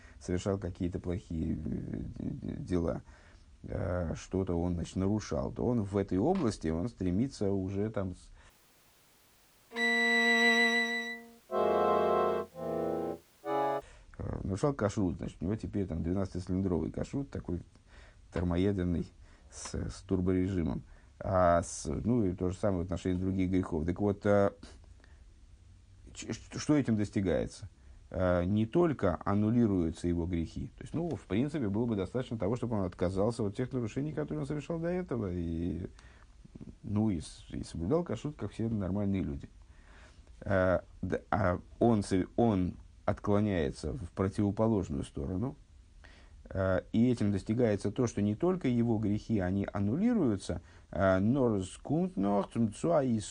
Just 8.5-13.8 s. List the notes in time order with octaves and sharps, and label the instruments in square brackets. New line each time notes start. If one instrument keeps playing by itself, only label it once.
[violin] A#3 B6
[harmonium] F2 G#3 A#3 F#4 C5 E5
E2 A#2 E3 C4
C#3 E4 G#4 D5 F#5